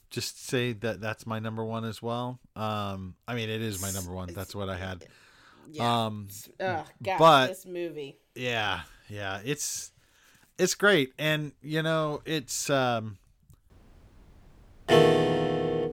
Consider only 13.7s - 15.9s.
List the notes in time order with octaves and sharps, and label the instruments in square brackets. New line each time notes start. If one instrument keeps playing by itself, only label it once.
[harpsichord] E2 A#2 D#3 A3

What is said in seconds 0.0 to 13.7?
just say that that's my number one as well. Um, I mean, it is my number one. That's what I had. Um, Oh, God, but this movie. yeah, yeah, it's it's great, and you know, it's um,